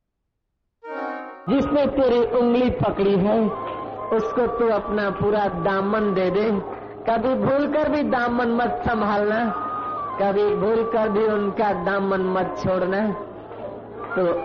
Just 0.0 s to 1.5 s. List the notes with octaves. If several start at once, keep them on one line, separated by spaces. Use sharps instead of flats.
C4 C#4 D#4 F#4 A#4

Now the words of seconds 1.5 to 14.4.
जिसने तेरी उंगली पकड़ी है, उसको तू अपना पूरा दामन दे दे। कभी भूल कर भी दामन मत संभालना, कभी भूल कर भी उनका दामन मत छोड़ना। तो